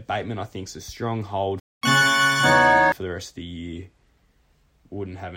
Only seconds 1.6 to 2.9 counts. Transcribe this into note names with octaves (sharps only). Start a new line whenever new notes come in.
C#3 C#6 F#6 A6
E2 B3 D#4 C#5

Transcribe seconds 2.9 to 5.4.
for the rest of the year. Wouldn't have